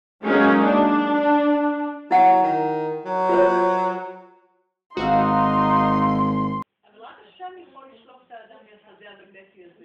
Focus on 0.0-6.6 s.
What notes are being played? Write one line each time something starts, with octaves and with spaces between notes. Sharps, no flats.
F#3 G#3 A#3 C#4 D#4
D4
F#3 E4 F#5
D#3
F#3
F4 C5 C#5
G#1 D#4 F#4 F5 C6 E6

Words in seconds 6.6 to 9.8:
אבל רק השם יכול לשלוף את האדם מהשדה המגנטי הזה.